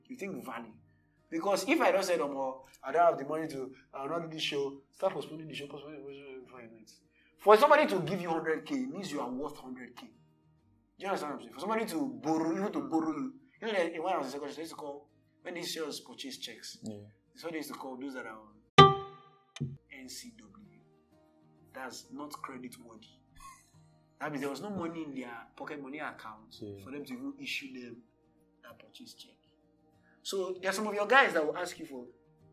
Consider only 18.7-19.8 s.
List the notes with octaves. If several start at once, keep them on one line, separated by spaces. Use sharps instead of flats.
G4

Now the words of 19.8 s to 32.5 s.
NCW. That's not credit worthy. That means there was no money in their pocket money account Yeah. for them to even issue them that purchase check. So there are some of your guys that will ask you for